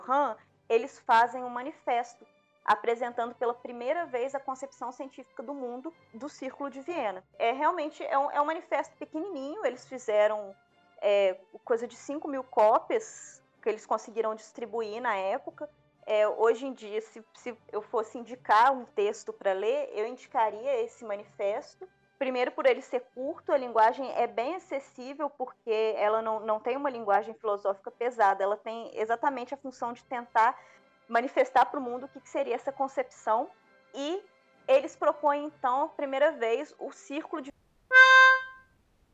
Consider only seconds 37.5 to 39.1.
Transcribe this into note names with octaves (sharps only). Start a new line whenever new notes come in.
C5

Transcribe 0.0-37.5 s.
Hahn, eles fazem um manifesto apresentando pela primeira vez a concepção científica do mundo do Círculo de Viena. É realmente é um, é um manifesto pequenininho, eles fizeram é, coisa de 5 mil cópias que eles conseguiram distribuir na época. É, hoje em dia, se, se eu fosse indicar um texto para ler, eu indicaria esse manifesto. Primeiro, por ele ser curto, a linguagem é bem acessível, porque ela não, não tem uma linguagem filosófica pesada, ela tem exatamente a função de tentar manifestar para o mundo o que, que seria essa concepção. E eles propõem, então, a primeira vez, o Círculo de